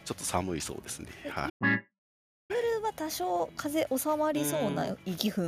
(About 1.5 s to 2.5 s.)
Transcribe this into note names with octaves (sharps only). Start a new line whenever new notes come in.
A2 G3 C#4